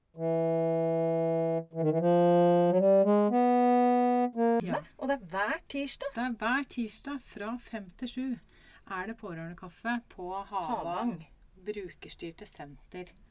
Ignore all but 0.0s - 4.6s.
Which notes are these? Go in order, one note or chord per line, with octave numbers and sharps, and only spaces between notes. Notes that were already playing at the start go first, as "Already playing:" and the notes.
E3
E3
D#3
E3
F3
F#3
G3
G#3
B3
A#3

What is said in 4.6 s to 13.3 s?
Ja. Og det er hver tirsdag. Det er hver tirsdag fra fem til sju er det pårørendekaffe på Havang Havang. brukerstyrte senter